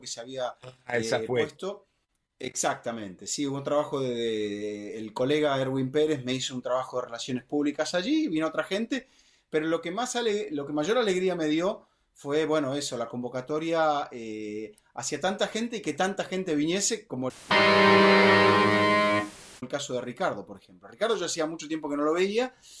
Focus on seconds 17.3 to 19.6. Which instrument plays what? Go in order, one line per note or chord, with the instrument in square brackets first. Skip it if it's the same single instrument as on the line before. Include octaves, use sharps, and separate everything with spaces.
[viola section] E3 G3 [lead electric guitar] G#3 D#4